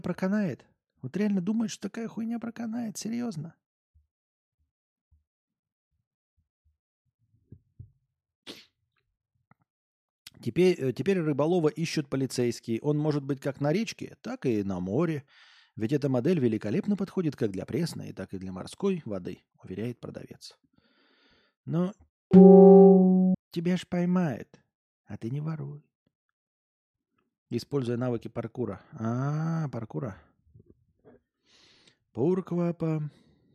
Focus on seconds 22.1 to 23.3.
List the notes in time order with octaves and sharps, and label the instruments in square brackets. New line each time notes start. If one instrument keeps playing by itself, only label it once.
[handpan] F#3 [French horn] G4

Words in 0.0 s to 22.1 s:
проканает? Вот реально думают, что такая хуйня проканает? Серьезно? Теперь, э, теперь рыболова ищут полицейские. Он может быть как на речке, так и на море. Ведь эта модель великолепно подходит как для пресной, так и для морской воды, уверяет продавец. Но